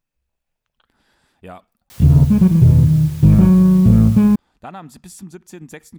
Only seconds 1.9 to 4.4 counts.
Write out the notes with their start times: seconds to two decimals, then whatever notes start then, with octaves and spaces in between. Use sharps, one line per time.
2.00 E1 D#2 C#3
2.30 G#3
2.41 F#3
2.51 E3
2.61 F#1 E2 B2 D#3
3.23 G#1 G#2 D#3
3.38 F#3
3.85 A1 A2
4.16 G#3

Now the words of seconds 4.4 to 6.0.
Dann am, bis zum 17.06.